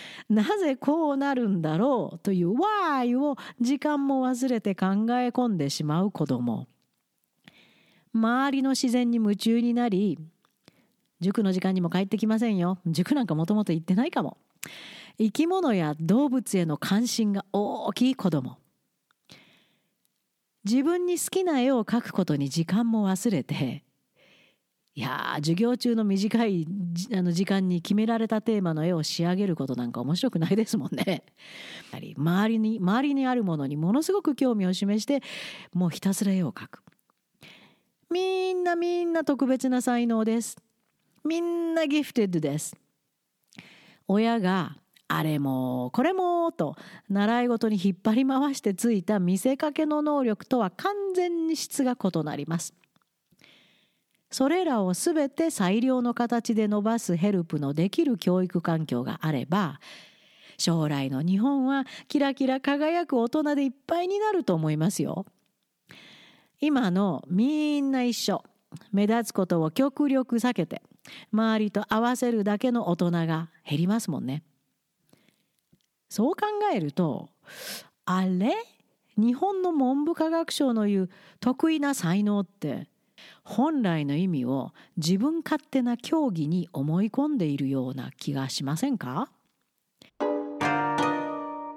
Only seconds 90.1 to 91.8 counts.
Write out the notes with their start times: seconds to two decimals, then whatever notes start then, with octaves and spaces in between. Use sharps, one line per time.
90.20 D4 G#4 B4
90.61 D3 F4 A#4 C5 D5 A#5
90.98 D4 F4 B4 D#5